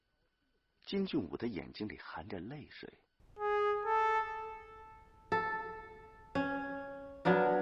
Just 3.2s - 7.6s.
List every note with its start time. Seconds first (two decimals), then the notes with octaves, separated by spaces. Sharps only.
3.39 G#4
3.86 A4
5.32 A4
6.35 C#4
7.25 F#3 B3 D4 A#4